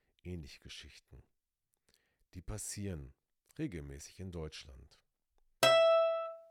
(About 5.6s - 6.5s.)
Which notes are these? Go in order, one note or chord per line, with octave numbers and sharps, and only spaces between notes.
E5